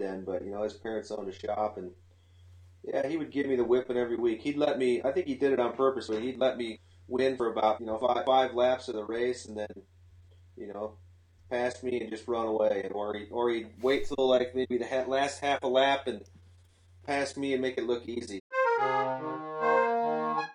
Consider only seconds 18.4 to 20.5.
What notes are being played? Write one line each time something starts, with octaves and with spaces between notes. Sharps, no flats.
C5
A#4
C3 G#4
D#3
A#3 C5
D#3
G#5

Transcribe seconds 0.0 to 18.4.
then, but you know his parents owned a shop, and yeah, he would give me the whipping every week. He'd let me. I think he did it on purpose, but he'd let me win for about you know five, five laps of the race, and then you know pass me and just run away, or he, or he'd wait till like maybe the last half a lap and pass me and make it look easy.